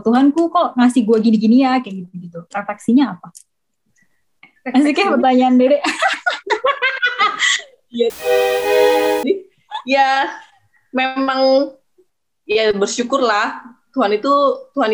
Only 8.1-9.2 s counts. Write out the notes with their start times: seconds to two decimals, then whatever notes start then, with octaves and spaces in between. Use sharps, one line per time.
8.20 G4 B4 D#5
8.62 D#4 G#4 B4 D#5 G#5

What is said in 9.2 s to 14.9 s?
nih, ya memang ya bersyukurlah Tuhan itu Tuhan